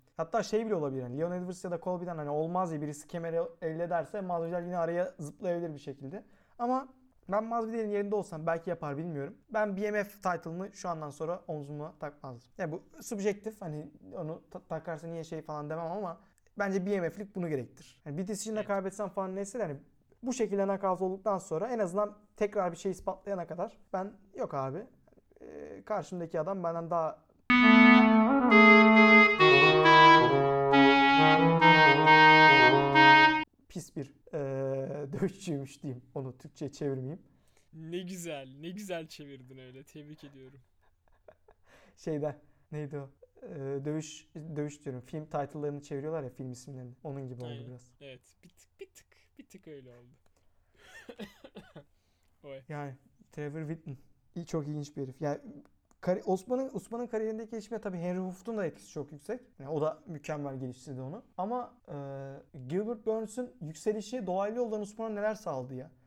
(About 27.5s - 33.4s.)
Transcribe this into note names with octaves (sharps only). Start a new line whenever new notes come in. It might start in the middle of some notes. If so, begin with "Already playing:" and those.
Already playing: B3
A3
C#4
B3
A3 G#4
G#4
D#3 F#4
C#3
D#3
E4
B2
C#3
C#4
D#3
E3
E3 D#4
D#3
C#3
D#3
D#4
C#3
B2
C#3
D#4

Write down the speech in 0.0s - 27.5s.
Hatta şey bile olabilir. Yani Leon Edwards ya da Colby'den hani olmaz ya birisi kemeri elde ederse Masvidal yine araya zıplayabilir bir şekilde. Ama ben Masvidal'in yerinde olsam belki yapar bilmiyorum. Ben BMF title'ını şu andan sonra omzuma takmazdım. Ya bu subjektif hani onu ta- takarsa niye şey falan demem ama bence BMF'lik bunu gerektir. Yani bir decision'da kaybetsem falan neyse de hani bu şekilde knockout olduktan sonra en azından tekrar bir şey ispatlayana kadar ben yok abi e, karşımdaki adam benden daha